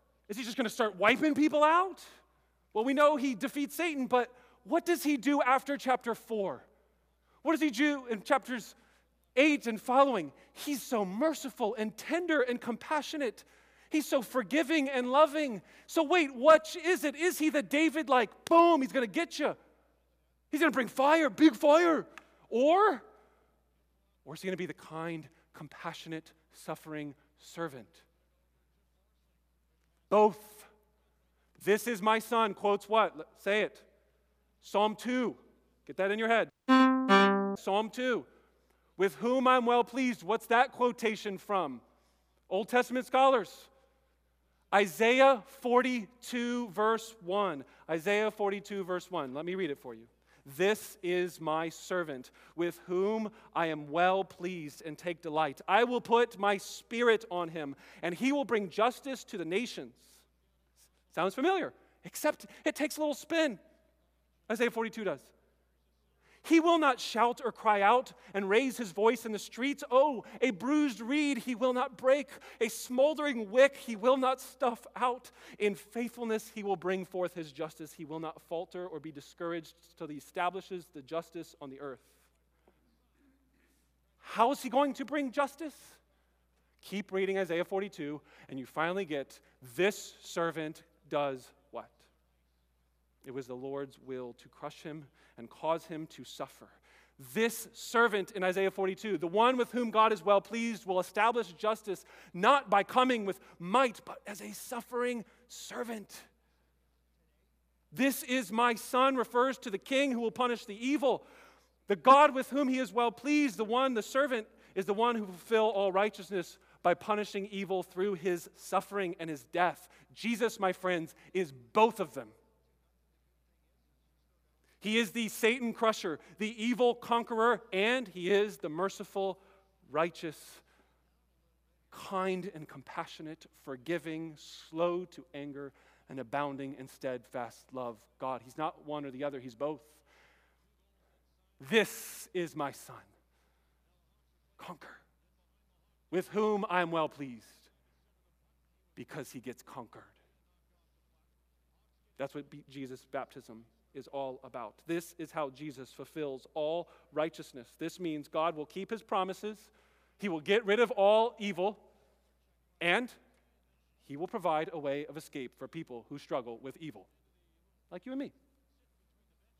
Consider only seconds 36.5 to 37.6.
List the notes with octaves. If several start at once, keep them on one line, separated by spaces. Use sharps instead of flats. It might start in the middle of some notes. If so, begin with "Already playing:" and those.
C4
G3